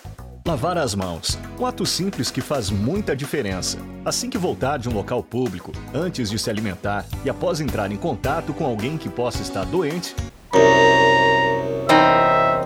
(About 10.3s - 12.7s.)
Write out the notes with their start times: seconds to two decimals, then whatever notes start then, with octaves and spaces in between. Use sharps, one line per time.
10.54 C2 F#2 A#5
11.89 E2 C4 D#4 E5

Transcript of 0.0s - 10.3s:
Lavar as mãos. Um ato simples que faz muita diferença. Assim que voltar de um local público, antes de se alimentar e após entrar em contato com alguém que possa estar doente,